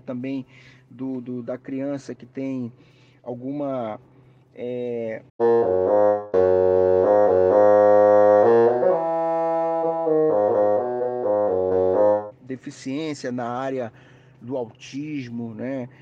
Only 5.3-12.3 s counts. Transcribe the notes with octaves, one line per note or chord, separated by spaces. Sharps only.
A#2
F#2
G#2
F#2
G#2
F#2
G#2
A#2
B2
F#3
E3
E3
D#3
G#2
A#2
G#2
B2
B2
G#2
F#2
F#2
G#2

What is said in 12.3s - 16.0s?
deficiência na área do autismo, né?